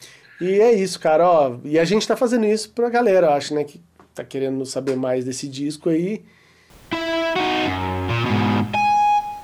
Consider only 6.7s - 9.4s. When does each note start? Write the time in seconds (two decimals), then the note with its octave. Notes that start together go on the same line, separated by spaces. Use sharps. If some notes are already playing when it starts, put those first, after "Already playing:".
6.93 E4 E5
7.36 D#4 F#4
7.66 F#2
8.09 A#2
8.25 G#2 B2
8.75 G#5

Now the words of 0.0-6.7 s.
E é isso, cara, ó. E a gente tá fazendo isso pra galera, eu acho, né? Que tá querendo saber mais desse disco aí.